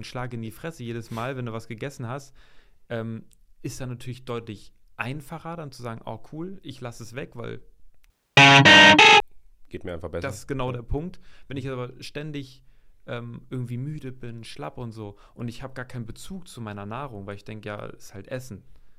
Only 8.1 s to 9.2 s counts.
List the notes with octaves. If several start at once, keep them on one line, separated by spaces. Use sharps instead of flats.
C#3
G2 D#4
G#4 A4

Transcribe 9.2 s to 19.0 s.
geht mir einfach besser. Das ist genau Ja. der Punkt. Wenn ich aber ständig ähm, irgendwie müde bin, schlapp und so und ich habe gar keinen Bezug zu meiner Nahrung, weil ich denke, ja, ist halt Essen.